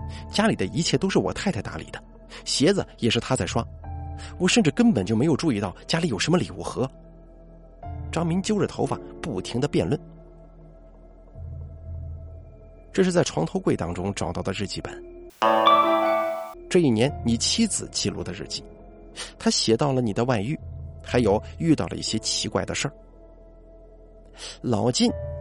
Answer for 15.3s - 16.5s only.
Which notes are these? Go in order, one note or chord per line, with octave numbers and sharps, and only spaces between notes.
A2 B4 C#5 D5
E5 D6
E4 G5
F#5 C#7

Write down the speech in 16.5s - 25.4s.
这一年，你妻子记录的日记，他写到了你的外遇，还有遇到了一些奇怪的事儿。老金